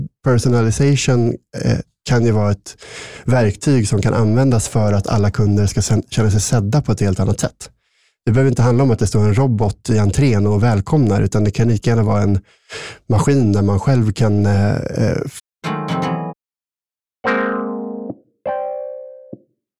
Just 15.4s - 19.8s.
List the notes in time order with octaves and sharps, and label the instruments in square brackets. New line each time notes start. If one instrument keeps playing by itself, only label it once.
[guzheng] D#3 F#3 G#3 A3 F4 C5
F2 C3 D#3 G3 C4 G4
E3 F#3 B3
[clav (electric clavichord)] G#3 A#3 C4 A#4 C5 F#5
C5 D5 G5